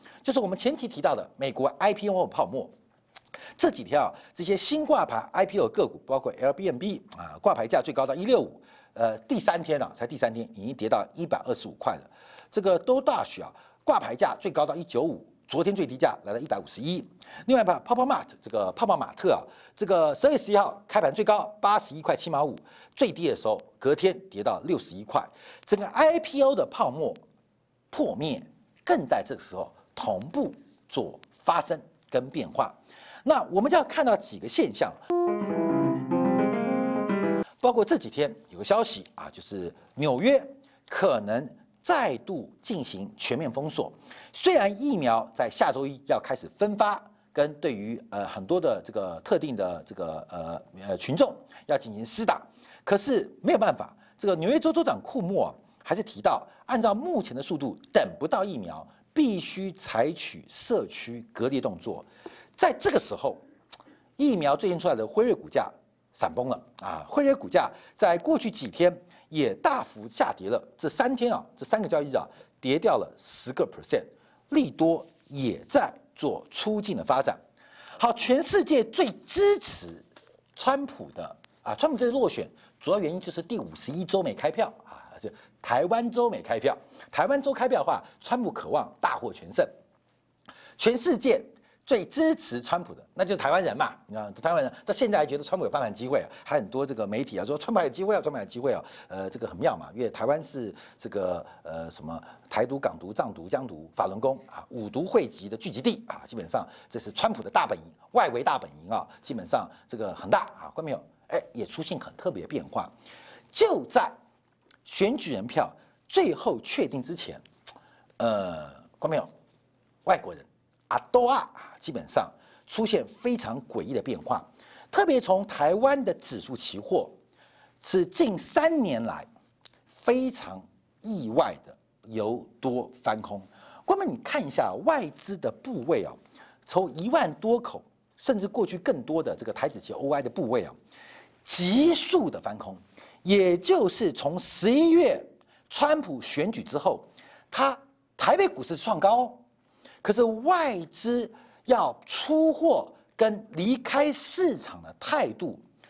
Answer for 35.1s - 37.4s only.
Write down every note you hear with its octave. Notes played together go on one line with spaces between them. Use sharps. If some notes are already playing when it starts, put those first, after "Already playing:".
Already playing: F4
G#3
G3
E3
F3 E4
C#3
C3
F3 C4
G3
G#3
A#3
C4
G#3
G3
E3